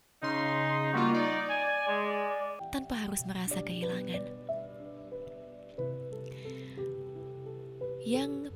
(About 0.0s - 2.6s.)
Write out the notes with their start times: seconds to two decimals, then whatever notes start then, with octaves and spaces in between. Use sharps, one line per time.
0.22 C#3 D#4 C6
0.93 G3 A#3 F4 F#4
1.14 D#4 D5
1.50 G#5
1.88 G#3